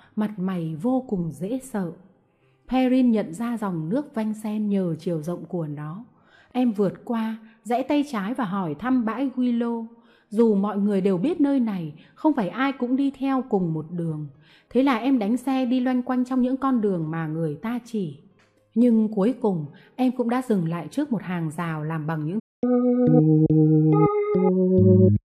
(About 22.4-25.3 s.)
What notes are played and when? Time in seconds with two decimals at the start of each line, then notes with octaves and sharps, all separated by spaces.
22.63 B3
23.07 D#3
23.50 D#3
23.92 G#4
24.34 F#3
24.78 G#2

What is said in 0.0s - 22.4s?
mặt mày vô cùng dễ sợ. Perrin nhận ra dòng nước vanh sen nhờ chiều rộng của nó. Em vượt qua, rẽ tay trái và hỏi thăm bãi Willow. Dù mọi người đều biết nơi này, không phải ai cũng đi theo cùng một đường. Thế là em đánh xe đi loanh quanh trong những con đường mà người ta chỉ. Nhưng cuối cùng em cũng đã dừng lại trước một hàng rào làm bằng những